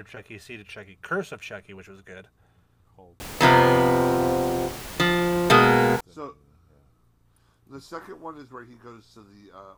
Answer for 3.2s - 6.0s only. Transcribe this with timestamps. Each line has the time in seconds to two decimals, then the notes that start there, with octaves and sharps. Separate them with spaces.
3.41 F2 C3 F3 B3
5.00 F3
5.50 B2 G#3 A#3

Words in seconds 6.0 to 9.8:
and- So- yeah. the second one is where he goes to the uh,